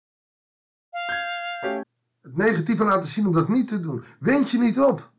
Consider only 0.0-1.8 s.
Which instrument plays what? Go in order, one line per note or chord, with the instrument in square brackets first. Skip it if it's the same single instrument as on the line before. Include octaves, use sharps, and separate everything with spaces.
[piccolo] F5
[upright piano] G6 G#6
A3 C#4 G4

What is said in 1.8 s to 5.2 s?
het negatieve laten zien om dat niet te doen. Wind je niet op.